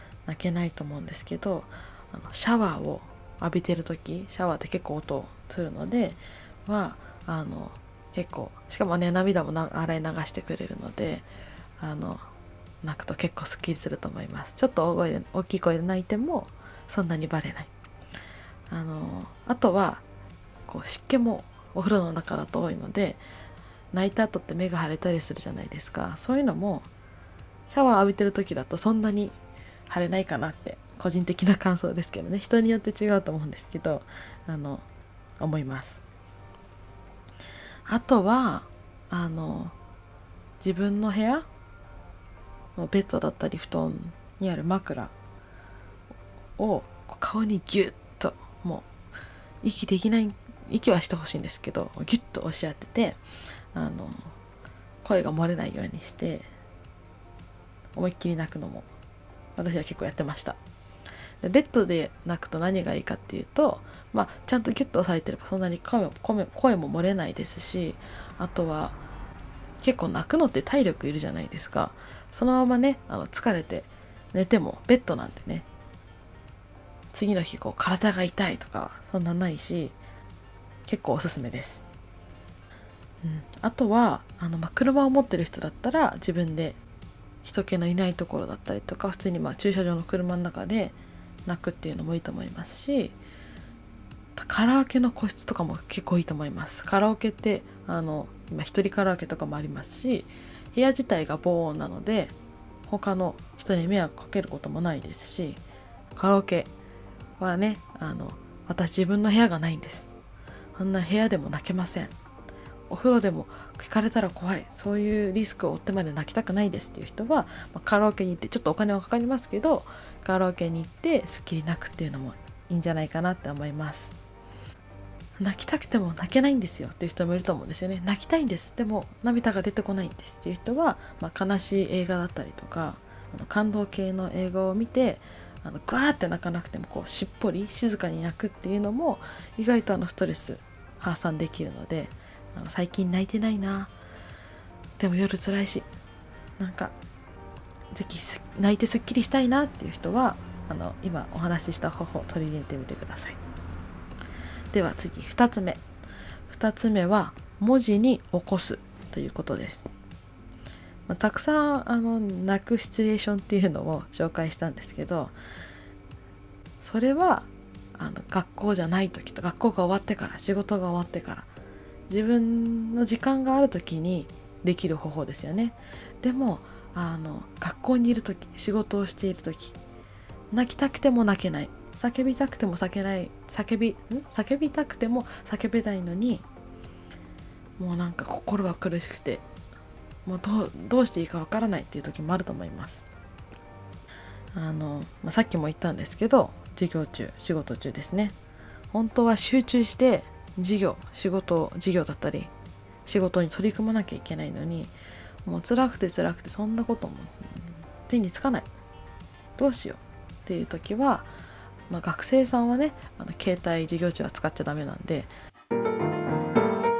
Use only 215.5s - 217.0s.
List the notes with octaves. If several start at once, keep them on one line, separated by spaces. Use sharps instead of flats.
A#2 G3 A#3 A#4
A4
G2 D#3 A3 F4
F4
F2 D#3 A#3
A2 G3 A#3 A4
A#4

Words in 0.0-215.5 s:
泣けないと思うんですけどあのシャワーを浴びてる時シャワーって結構音するのではあの結構しかもね涙も洗い流してくれるのであの泣くと結構すっきりすると思います。ちょっと大声で大きい声で泣いてもそんなにバレない。あのあとはこう湿気もお風呂の中だと多いので泣いた後って目が腫れたりするじゃないですか。そういうのもシャワー浴びてる時だとそんなに腫れないかなって個人的な感想ですけどね。人によって違うと思うんですけどあの思います。あとはあの自分の部屋のベッドだったり布団にある枕を顔にギュッもう息できない息はしてほしいんですけどギュッと押し当ててあの声が漏れないようにして思いっきり泣くのも私は結構やってました。でベッドで泣くと何がいいかっていうと、まあ、ちゃんとギュッと押さえてればそんなに声声も漏れないですしあとは結構泣くのって体力いるじゃないですか。そのままねあの疲れて寝てもベッドなんてね次の日こう体が痛いとかそんなないし結構おすすめです、うん、あとはあの、まあ、車を持ってる人だったら自分で人気のいないところだったりとか普通にまあ駐車場の車の中で泣くっていうのもいいと思いますしカラオケの個室とかも結構いいと思います。カラオケってあの今一人カラオケとかもありますし部屋自体が防音なので他の人に迷惑かけることもないですしカラオケはねあの私自分の部屋がないんです。あんな部屋でも泣けません。お風呂でも聞かれたら怖い。そういうリスクを負ってまで泣きたくないです。っていう人は、まあ、カラオケに行ってちょっとお金はかかりますけどカラオケに行ってすっきり泣くっていうのもいいんじゃないかなって思います。泣きたくても泣けないんですよ。っていう人もいると思うんですよね。泣きたいんです。でも涙が出てこないんです。っていう人は、まあ、悲しい映画だったりとかあの感動系の映画を見てあのグワーって泣かなくてもこうしっぽり静かに泣くっていうのも意外とあのストレス発散できるのであの最近泣いてないな。でも夜辛いしなんかぜひ泣いてすっきりしたいなっていう人はあの今お話しした方法を取り入れてみてください。では次2つ目。2つ目は文字に起こす ということです、まあ、たくさんあの泣くシチュエーションっていうのを紹介したんですけどそれはあの学校じゃない時と学校が終わってから仕事が終わってから自分の時間がある時にできる方法ですよね。でもあの学校にいる時仕事をしている時泣きたくても泣けない。叫びたくても叫けない。叫びん？叫びたくても叫べないのにもうなんか心は苦しくてもうどうしていいかわからないっていう時もあると思います。あの、まあ、さっきも言ったんですけど授業中仕事中ですね。本当は集中して授業仕事授業だったり仕事に取り組まなきゃいけないのにもう辛くて辛くてそんなことも手につかない。どうしようっていう時は、まあ、学生さんはねあの携帯授業中は使っちゃダメなんで